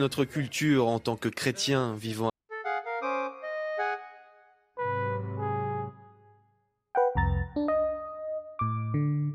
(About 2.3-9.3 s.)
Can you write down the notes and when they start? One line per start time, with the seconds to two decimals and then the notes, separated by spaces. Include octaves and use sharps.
2.51 A4
2.65 G#4 F5 F#5
2.86 A#4 F5
3.02 C#4 C5 D6 D#6
3.43 D#5
3.79 G#4 F#5 G#5
4.78 G#2 C3 F#3 B4
5.39 G#4
6.95 B4 F#5 G5
7.15 C2 F2 A#5 A6
7.56 D4
7.68 D#5
8.59 A2 D6
8.94 D3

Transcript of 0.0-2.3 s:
notre culture en tant que chrétien vivant